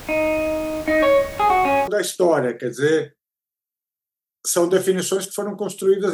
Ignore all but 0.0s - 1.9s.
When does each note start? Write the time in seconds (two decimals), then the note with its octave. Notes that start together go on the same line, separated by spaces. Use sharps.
0.09 D#4
0.88 D#4
1.02 C#5
1.40 G#4
1.50 F#4
1.65 C#4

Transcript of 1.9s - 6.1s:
da história, quer dizer, são definições que foram construídas